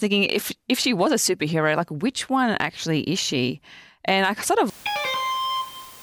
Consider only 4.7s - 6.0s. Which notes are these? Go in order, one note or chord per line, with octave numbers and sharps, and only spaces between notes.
G#5
D5
C5
C6